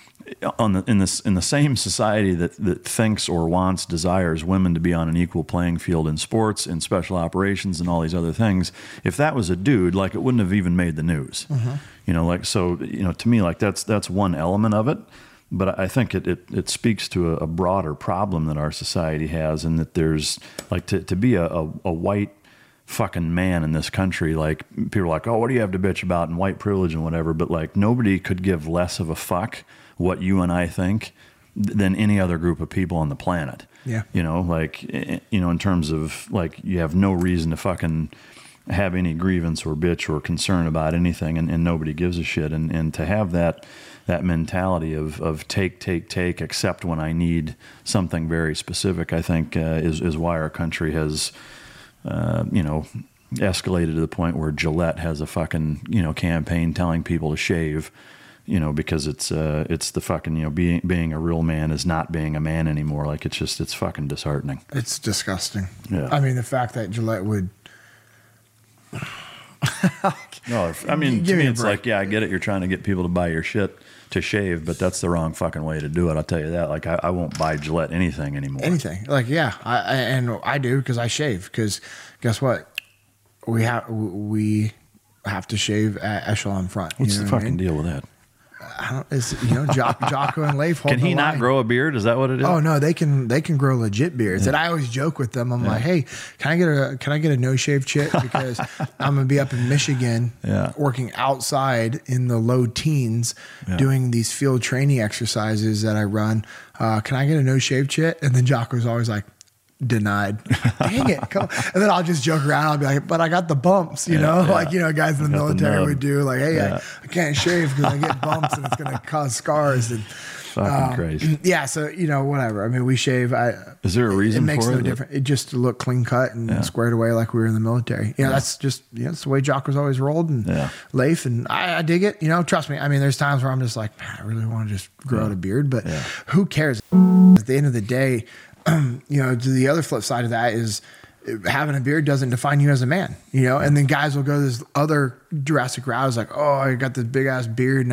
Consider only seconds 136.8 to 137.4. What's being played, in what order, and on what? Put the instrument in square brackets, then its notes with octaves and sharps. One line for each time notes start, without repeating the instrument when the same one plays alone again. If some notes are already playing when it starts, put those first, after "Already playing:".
[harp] F#3 A3